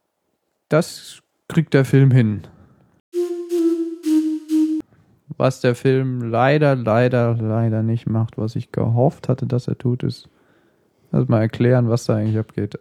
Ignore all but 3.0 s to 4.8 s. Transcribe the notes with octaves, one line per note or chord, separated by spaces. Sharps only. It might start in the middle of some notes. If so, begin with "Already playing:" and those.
F4
F4
E4
D#4
D#4